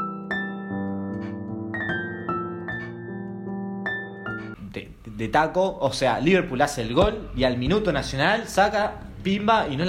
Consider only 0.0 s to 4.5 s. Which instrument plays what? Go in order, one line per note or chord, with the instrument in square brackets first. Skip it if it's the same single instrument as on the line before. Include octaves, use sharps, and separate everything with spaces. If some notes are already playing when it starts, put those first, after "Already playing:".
Already playing: [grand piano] E3 G3 E6
G3 A6
G2
A2
A2
A#6
A6
F3 G6
F3 E6
A#2 A6
G3
G3
G3 A6
A2 F6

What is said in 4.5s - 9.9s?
de, de taco. O sea, Liverpool hace el gol y al minuto Nacional saca, pimba, y no es